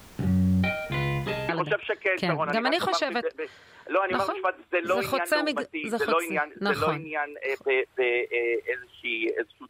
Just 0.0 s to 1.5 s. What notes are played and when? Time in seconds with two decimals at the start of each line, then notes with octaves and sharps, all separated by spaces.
0.19 C2 F#2
0.64 A#4 D#5 G5
0.90 C#2 F4 B4
1.26 C2 G#4 A#4 D#5 A5